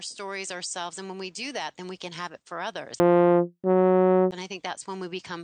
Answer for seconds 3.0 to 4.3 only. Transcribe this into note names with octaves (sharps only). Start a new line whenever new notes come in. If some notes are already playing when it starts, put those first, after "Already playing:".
Already playing: F3
F#3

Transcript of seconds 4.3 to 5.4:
And I think that's when we become